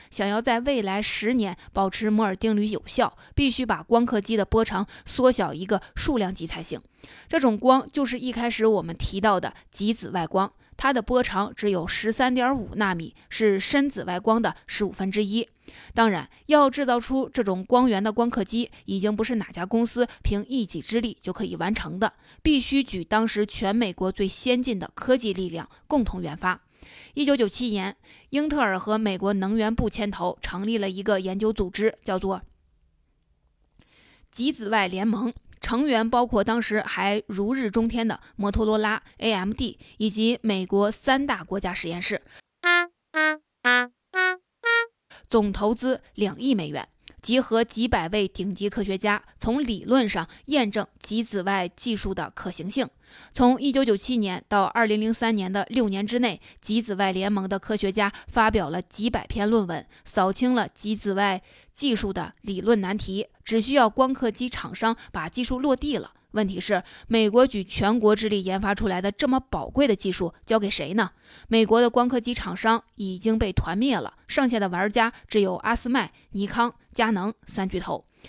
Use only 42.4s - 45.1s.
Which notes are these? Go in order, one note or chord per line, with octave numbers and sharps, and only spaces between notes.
F4
D#4
B3
F#4
A#4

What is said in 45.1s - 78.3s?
总投资两亿美元，集合几百位顶级科学家，从理论上验证极紫外技术的可行性。从1997年到2003年的六年之内，极紫外联盟的科学家发表了几百篇论文，扫清了极紫外技术的理论难题，只需要光刻机厂商把技术落地了。问题是，美国举全国之力研发出来的这么宝贵的技术交给谁呢？美国的光刻机厂商已经被团灭了，剩下的玩家只有阿斯麦、尼康、佳能三巨头。